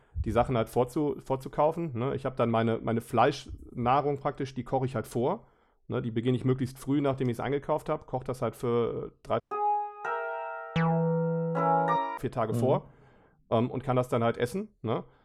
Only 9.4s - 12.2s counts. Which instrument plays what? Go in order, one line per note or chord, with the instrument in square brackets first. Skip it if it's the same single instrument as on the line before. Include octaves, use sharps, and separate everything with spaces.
[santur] G#4
A#4 E5 G5
[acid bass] E3
[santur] C#4 E4 A#4
A#5 D6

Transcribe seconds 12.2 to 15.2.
vier Tage mhm. vor ähm, und kann das dann halt essen. Ne?